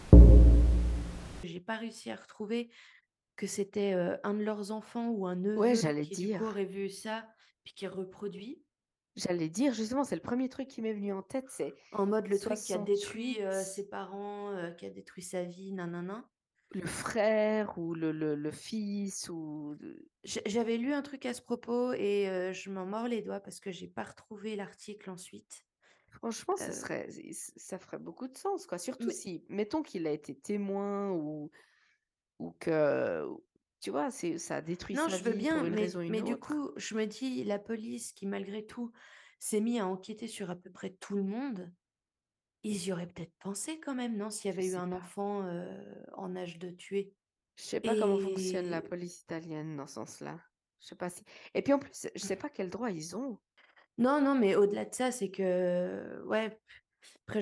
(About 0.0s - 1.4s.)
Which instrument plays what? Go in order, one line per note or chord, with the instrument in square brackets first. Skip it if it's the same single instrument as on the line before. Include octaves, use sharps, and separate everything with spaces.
[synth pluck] A#1